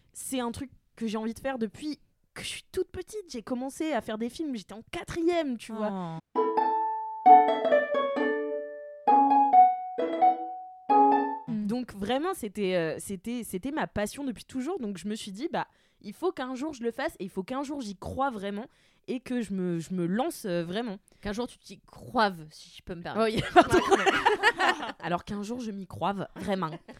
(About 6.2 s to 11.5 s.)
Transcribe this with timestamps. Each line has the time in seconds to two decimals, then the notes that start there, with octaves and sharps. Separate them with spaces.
6.35 E4 A4 B5
6.57 A5
7.26 D4 A4 F#5
7.48 E5
7.65 E5
7.71 D5
7.94 C#5
8.16 D4 A4 D5
9.07 C#4 G#4 B4 G#5
9.30 G#5
9.53 F#5
9.98 E4 B4 E5
10.13 E5
10.21 F#5
10.89 C#4 G#4 B4 G#5
11.12 A5